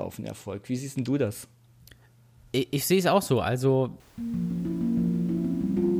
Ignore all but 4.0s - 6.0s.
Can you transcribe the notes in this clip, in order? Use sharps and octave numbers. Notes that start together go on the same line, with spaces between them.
A#3
F3
C#4
E4
A#3
F3
C#4
E4
C4
G3
F4